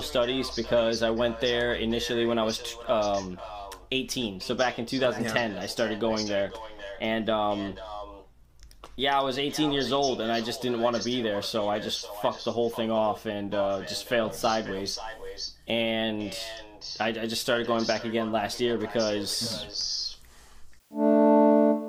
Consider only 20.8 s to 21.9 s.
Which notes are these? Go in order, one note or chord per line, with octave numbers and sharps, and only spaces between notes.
A3 D4